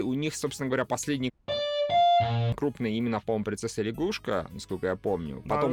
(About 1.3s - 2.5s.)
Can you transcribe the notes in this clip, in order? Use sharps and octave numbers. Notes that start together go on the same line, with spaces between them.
D5
F5
A#2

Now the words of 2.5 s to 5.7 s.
крупный именно, по-моему, принцесса лягушка, насколько я помню. Да, Потом